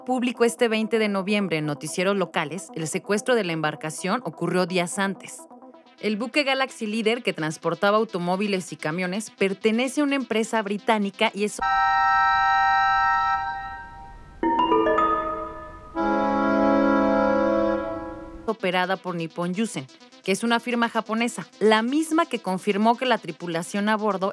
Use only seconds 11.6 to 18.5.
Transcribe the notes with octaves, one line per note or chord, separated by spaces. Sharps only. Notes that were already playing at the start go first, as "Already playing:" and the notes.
G5 A#5 E6
E4
B5
A4
D#5
D#6
G#2 C#4 E4